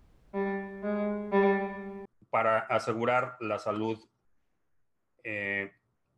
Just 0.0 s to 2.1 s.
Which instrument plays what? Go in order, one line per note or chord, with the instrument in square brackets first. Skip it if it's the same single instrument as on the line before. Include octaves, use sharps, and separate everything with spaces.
[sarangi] G3
G#3
G3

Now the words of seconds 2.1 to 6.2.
para asegurar la salud eh,